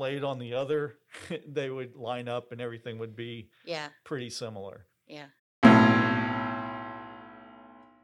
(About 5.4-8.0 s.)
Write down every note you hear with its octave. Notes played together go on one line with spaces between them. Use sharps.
B1 A2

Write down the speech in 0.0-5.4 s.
lay it on the other, they would line up and everything would be Yeah. pretty similar Yeah.